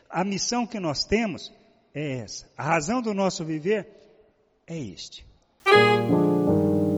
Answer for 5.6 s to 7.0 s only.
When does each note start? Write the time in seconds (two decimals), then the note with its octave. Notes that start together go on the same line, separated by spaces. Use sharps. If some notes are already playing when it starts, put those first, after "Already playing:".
5.67 G4
5.71 A#2 G3 A#3 F4 G#4
6.09 D3 F3 G#3 D4
6.47 G2 D#3 G#3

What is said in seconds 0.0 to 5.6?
A missão que nós temos é essa. A razão do nosso viver é este.